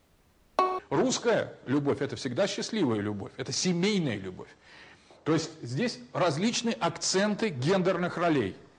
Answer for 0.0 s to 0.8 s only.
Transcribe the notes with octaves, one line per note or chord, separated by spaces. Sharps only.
F#4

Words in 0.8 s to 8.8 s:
Русская любовь– это всегда счастливая любовь, это семейная любовь. То есть здесь различные акценты гендерных ролей.